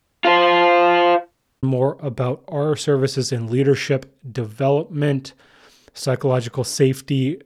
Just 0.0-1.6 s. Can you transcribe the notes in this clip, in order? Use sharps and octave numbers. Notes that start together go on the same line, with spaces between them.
F4 C5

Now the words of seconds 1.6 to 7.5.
more about our services in leadership development, psychological safety,